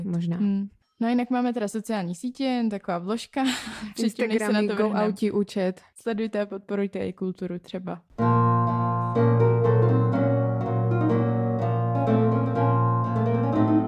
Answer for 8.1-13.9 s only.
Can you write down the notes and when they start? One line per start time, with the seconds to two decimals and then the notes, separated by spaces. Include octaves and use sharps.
8.18 A#2 F3 A#3
8.67 A#2 F3
9.15 A#2 F3 A#3 C#4
9.40 F#4 A#4
9.64 A#2 F#3 A4 C5
9.82 F4
9.89 C4 D#4
10.12 A#2 F#3 A#3 C#4
10.61 F#3
10.66 A#2
10.91 F4
11.01 D#4
11.09 A#2 F#3 A#3 C#4
11.59 A#2 F3
11.95 C#4
12.07 A#2 F3 A3 C4
12.31 A#3 C#4
12.46 C4
12.55 A#2 F3 A#3 C#4
13.04 A#2 F3
13.16 A3
13.26 A#3
13.34 C4
13.43 C#4
13.52 A2 F#3 C4 D#4
13.68 D#4